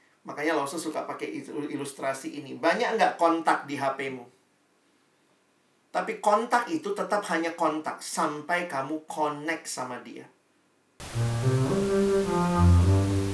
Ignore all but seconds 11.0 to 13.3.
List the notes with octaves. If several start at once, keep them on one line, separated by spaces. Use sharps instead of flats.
A#2
C3
G3
F3
F2
G2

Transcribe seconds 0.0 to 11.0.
Makanya Lause suka pakai ilustrasi ini. Banyak nggak kontak di HP-mu? Tapi kontak itu tetap hanya kontak sampai kamu connect sama dia.